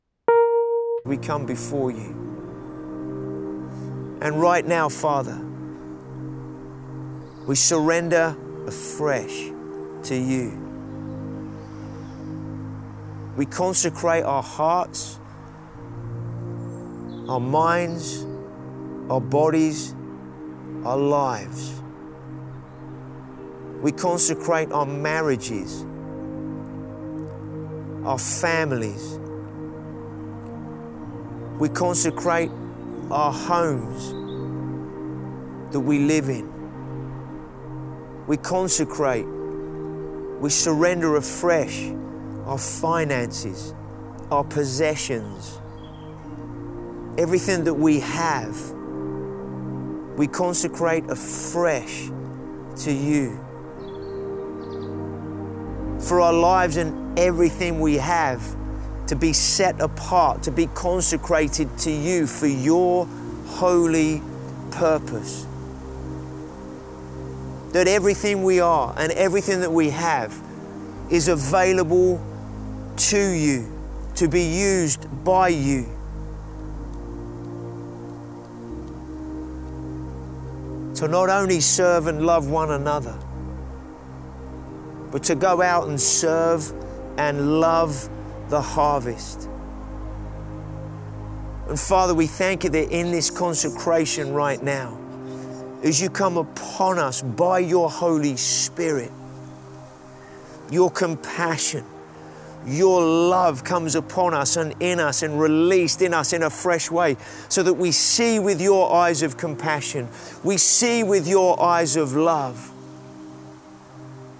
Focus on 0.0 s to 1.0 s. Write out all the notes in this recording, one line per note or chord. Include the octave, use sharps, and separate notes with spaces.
A#4